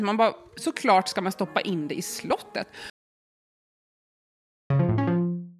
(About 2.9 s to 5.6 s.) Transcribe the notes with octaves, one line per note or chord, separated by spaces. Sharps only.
C#3
F3
A2
C#4
F3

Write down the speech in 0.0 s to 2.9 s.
Man bara, såklart ska man stoppa in det i slottet.